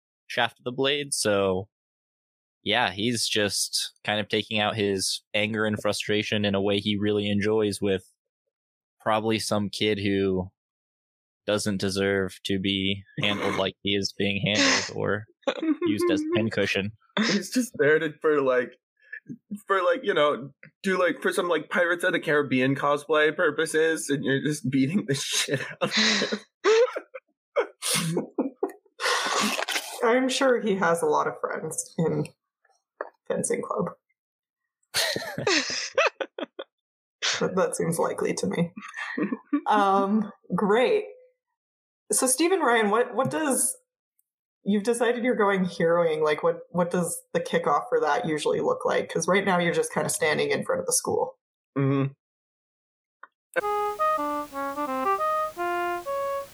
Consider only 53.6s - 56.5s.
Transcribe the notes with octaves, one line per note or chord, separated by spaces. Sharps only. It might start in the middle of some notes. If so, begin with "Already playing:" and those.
G#4
D#5
D4
C#4
D4
C4
G4
D#5
F4
C#5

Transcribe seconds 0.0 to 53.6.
shaft of the blade. So yeah, he's just kind of taking out his anger and frustration in a way he really enjoys with probably some kid who doesn't deserve to be handled like he is being handled or used as a pincushion. He's just there to, for like, for like you know, do like for some like Pirates of the Caribbean cosplay purposes, and you're just beating the shit out of him. I'm sure he has a lot of friends in fencing club. that, seems likely to me. Um, great. So, Stephen Ryan, what what does you've decided you're going heroing? Like, what what does the kickoff for that usually look like? Because right now you're just kind of standing in front of the school. hmm I